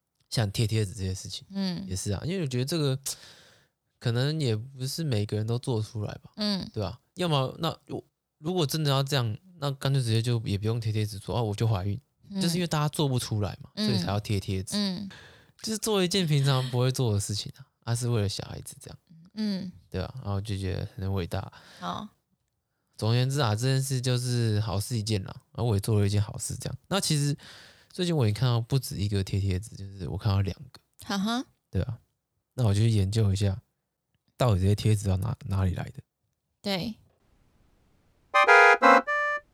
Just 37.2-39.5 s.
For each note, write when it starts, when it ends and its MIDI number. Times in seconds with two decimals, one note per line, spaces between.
38.34 38.43 74
38.34 38.43 79
38.34 38.43 84
38.34 38.43 87
38.48 38.73 68
38.48 38.73 70
38.48 38.73 71
38.48 38.73 77
38.48 38.73 79
38.48 38.73 80
38.82 38.97 58
38.82 38.97 60
38.82 38.97 61
38.82 38.97 71
38.82 38.97 72
38.82 38.97 88
39.07 39.36 74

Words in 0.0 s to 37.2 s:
像贴贴纸这些事情，嗯，也是啊，因为我觉得这个可能也不是每个人都做出来吧，嗯，对吧？要么那如果真的要这样，那干脆直接就也不用贴贴纸，说啊我就怀孕，嗯、就是因为大家做不出来嘛，所以才要贴贴纸，嗯，就是做一件平常不会做的事情啊，而、啊、是为了小孩子这样，嗯，对吧？然后就觉得很伟大，好，总而言之啊，这件事就是好事一件啦，然后我也做了一件好事，这样，那其实。最近我也看到不止一个贴贴纸，就是我看到两个，哈哈，对啊，那我就去研究一下，到底这些贴纸到哪哪里来的？对，